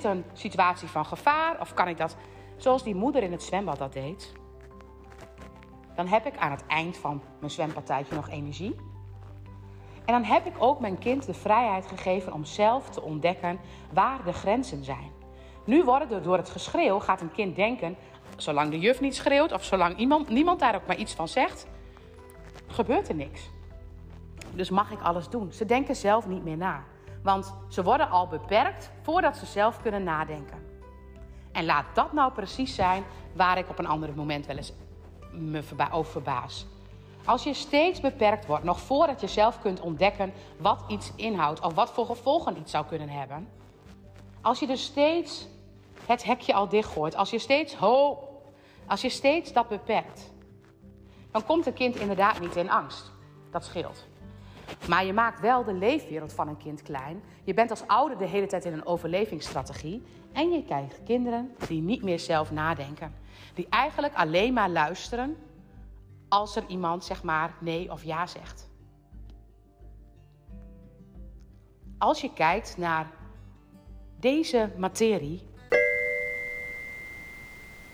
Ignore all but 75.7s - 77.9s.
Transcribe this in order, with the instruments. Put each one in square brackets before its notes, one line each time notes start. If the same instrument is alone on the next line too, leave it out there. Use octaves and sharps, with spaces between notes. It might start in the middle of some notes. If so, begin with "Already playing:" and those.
[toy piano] B4 D5 [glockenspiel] B6 C7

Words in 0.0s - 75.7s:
een situatie van gevaar of kan ik dat zoals die moeder in het zwembad dat deed? Dan heb ik aan het eind van mijn zwempartijtje nog energie. En dan heb ik ook mijn kind de vrijheid gegeven om zelf te ontdekken waar de grenzen zijn. Nu worden door het geschreeuw gaat een kind denken, zolang de juf niet schreeuwt of zolang iemand, niemand daar ook maar iets van zegt, gebeurt er niks. Dus mag ik alles doen? Ze denken zelf niet meer na. Want ze worden al beperkt voordat ze zelf kunnen nadenken. En laat dat nou precies zijn waar ik op een ander moment wel eens me over verbaas. Als je steeds beperkt wordt, nog voordat je zelf kunt ontdekken wat iets inhoudt of wat voor gevolgen iets zou kunnen hebben. Als je dus steeds het hekje al dichtgooit, als je steeds ho, als je steeds dat beperkt, dan komt een kind inderdaad niet in angst. Dat scheelt. Maar je maakt wel de leefwereld van een kind klein. Je bent als ouder de hele tijd in een overlevingsstrategie. En je krijgt kinderen die niet meer zelf nadenken. Die eigenlijk alleen maar luisteren als er iemand zeg maar nee of ja zegt. Als je kijkt naar deze materie,